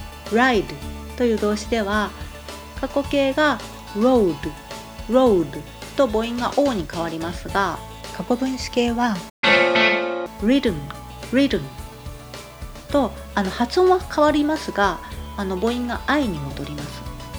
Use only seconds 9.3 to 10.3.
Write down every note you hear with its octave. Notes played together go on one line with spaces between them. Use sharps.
A#2 F3 A3 A#3 C#4
A3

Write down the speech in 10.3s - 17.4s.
rhythm rhythm とあの発音は変わりますが あの母音が I に戻ります